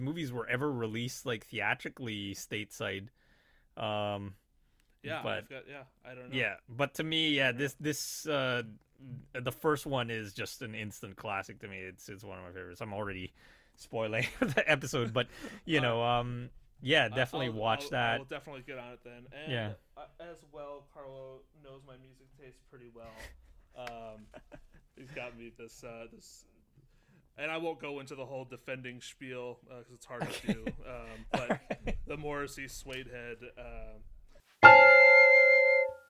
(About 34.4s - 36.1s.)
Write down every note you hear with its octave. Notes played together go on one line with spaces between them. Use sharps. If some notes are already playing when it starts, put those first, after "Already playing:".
C5 C#5 G#5 A5 F6 C7